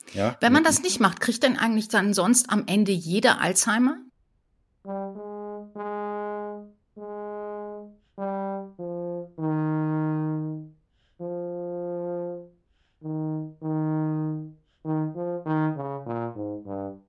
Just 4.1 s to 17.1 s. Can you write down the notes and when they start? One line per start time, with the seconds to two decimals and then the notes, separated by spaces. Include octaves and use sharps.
4.86 G3
5.15 G#3
5.76 G#3
6.98 G#3
8.18 G3
8.79 F3
9.39 D#3
11.21 F3
13.03 D#3
13.63 D#3
14.85 D#3
15.15 F3
15.46 D#3
15.76 C#3
16.06 A#2
16.35 G#2
16.66 G2